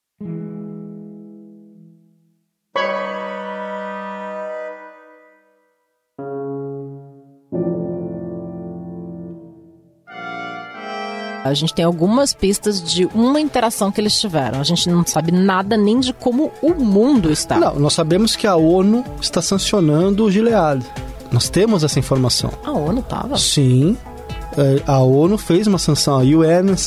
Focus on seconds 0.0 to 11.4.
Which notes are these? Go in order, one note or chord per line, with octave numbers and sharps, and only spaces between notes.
E3 G#3
G3 D#4 B4 C#5 B5 C#6
C#3
F1 A2 E3 F3 D5
A#1 G2 D5 F5 F#5
G#3 A#3 C5 E5 G5